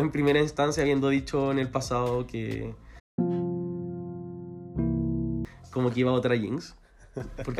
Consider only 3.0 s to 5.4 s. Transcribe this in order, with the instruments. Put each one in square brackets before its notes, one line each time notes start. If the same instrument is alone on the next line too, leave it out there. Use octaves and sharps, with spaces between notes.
[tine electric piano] C3 G3 C4 [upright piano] F3 F4
[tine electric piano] C2 C3 E3 A#3 E4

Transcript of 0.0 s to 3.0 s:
en primera instancia, habiendo dicho en el pasado que